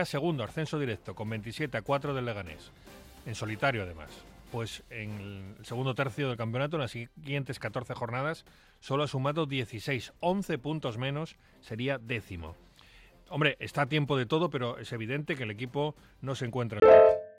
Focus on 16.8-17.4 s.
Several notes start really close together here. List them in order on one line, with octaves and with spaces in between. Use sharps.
A4 C5 E5 D#5